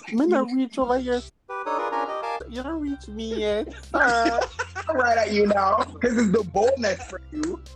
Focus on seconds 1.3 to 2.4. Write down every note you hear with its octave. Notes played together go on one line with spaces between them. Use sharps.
G4 B4
D4 D#4 A4 C#5 D#6
F4 G#4 A#4 B4 D5
C#4 D4 F4 A#4 G#5 A#5
G4 D#5
A#4 F5 G#5 A5 D6